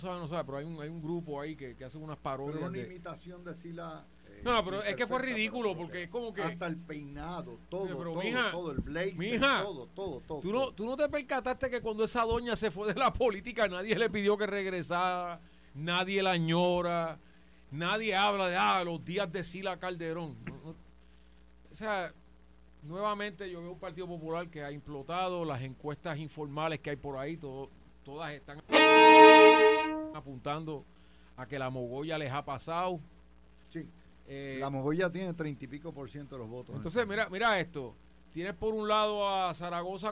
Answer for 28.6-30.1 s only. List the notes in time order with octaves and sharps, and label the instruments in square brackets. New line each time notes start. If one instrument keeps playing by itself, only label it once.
[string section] D#4 [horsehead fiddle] A4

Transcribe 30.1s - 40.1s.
apuntando a que la mogolla les ha pasado. Sí. Eh, la mogolla tiene treinta y pico por ciento de los votos. Entonces, mira, mira esto. Tienes por un lado a Zaragoza